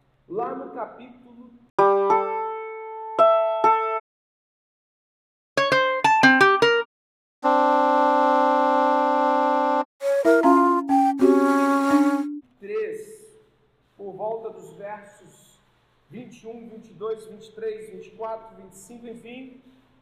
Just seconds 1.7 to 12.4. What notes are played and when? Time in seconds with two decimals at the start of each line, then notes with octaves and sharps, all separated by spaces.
1.79 G3
2.10 A4
3.19 E5
3.64 A4
5.57 C#5
5.72 C5
6.04 A5
6.23 C4
6.41 G4
6.62 A#4
7.44 C4 D4
10.02 C#5
10.25 E4 A#4 E5
10.43 C#4 F4 F5 A#5
10.89 C#4 G5
11.19 C4 C#4 F#4 G4
11.91 D4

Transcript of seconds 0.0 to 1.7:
lá no capítulo